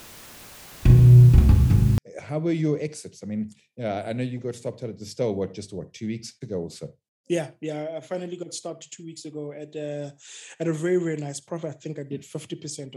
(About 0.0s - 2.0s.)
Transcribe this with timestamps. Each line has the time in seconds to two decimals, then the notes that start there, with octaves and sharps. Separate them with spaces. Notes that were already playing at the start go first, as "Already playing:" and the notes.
0.85 B2 D#3
1.33 D2 B2
1.49 G2
1.70 G#1 C3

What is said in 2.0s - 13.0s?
How were your exits? I mean yeah i know you got stopped out at Distell what just what two weeks ago or so yeah, yeah. I finally got stopped two weeks ago at uh, at a very very nice profit. I think I did fifty percent